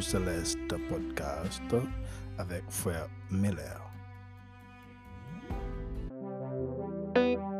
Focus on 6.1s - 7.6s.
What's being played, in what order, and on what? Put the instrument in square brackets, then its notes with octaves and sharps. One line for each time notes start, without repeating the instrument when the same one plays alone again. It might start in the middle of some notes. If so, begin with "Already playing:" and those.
Already playing: [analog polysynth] C3
G3
C3
E2
G3
E2
[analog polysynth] G3 [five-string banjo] B3
[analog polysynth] G3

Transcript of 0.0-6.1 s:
Céleste podcast avec Frère Miller.